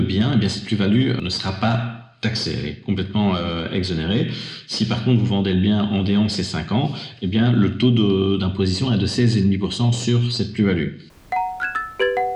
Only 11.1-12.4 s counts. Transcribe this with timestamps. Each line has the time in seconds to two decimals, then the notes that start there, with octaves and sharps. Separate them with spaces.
11.32 F#5 A#5
11.60 F6 F#6 G#6 E7
11.75 E6 A6
12.00 G4 B4 G#6 A6
12.17 F#5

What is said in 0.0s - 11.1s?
bien, eh bien cette plus-value ne sera pas est complètement exonérée. Si par contre vous vendez le bien en déant ces 5 ans, eh bien le taux d'imposition est de 16,5% sur cette plus-value.